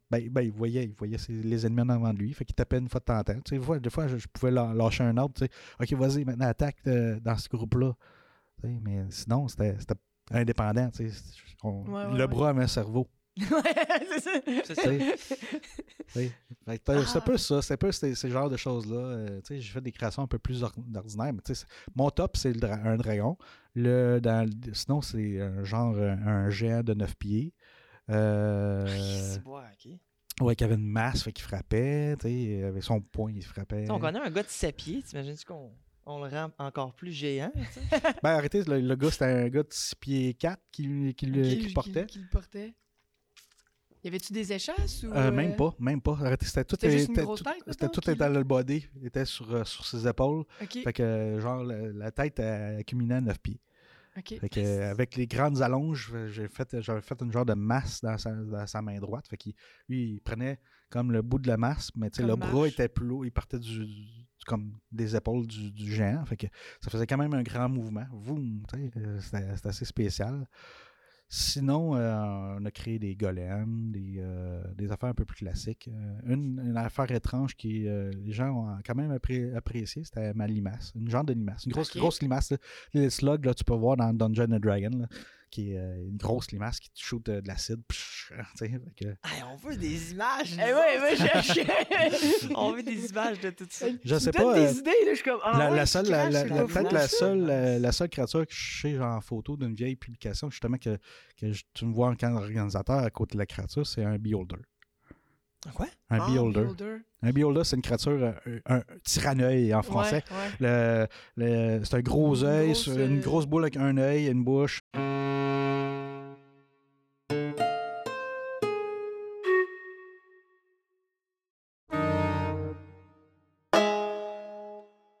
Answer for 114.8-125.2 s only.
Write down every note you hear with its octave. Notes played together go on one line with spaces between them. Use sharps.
C#3
D3
D#5 F5
C5
G#4
F#4
F#2 D3 D#3 D4 D#4
G#3 G#4 E5